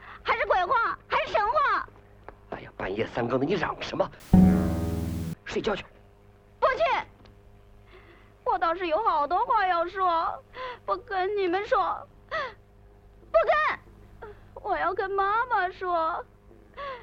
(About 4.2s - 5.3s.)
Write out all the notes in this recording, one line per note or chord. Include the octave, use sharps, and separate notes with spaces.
E2 G#2 F#3